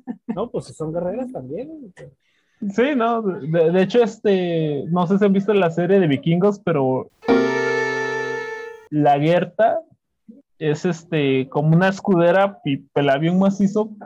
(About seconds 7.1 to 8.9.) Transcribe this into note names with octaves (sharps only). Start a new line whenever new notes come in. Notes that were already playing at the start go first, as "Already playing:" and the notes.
C3 A#3 C4 F#4 A4 A#4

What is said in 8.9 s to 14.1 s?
la Gerta es este, como una escudera y pelavión macizo,